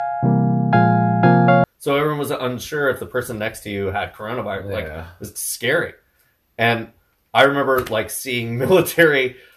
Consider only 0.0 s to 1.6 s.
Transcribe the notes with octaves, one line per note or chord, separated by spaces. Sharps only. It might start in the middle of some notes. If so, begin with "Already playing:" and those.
Already playing: F5 G#5
C3 E3 G3 A#3
A#2 F3 G#3 F5 G#5
C3 F3 A#3 F5 G#5
C#5 F5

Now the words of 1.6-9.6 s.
So everyone was unsure if the person next to you had coronavirus. Like it was scary. And I remember like seeing military